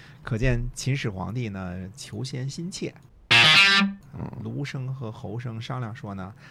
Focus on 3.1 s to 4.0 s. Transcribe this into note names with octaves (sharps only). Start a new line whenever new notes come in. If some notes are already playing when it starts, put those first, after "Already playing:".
A#2
D#3
G3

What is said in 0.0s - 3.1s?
可见秦始皇帝呢求仙心切。